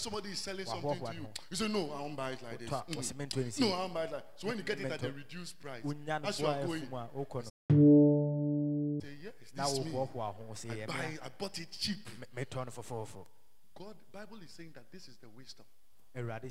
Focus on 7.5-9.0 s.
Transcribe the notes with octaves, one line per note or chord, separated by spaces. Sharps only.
D3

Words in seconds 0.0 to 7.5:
somebody is selling something to you, you say, No, I won't buy it like this. Mm. wɔse mentɔ ne sei. No, I won't buy it like So when you get it at a reduced price, as you are going, afu mu a wokɔ you